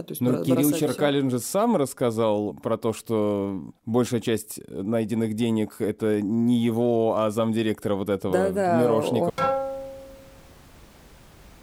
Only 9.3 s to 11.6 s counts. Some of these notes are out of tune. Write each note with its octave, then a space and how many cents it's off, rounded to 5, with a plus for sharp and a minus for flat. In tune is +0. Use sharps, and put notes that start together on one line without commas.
C#4 -45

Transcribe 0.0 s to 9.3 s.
То есть Но Кирилл Черкалин же сам рассказал про то, что большая часть найденных денег– это не его, а замдиректора вот этого да, да, Мирошникова.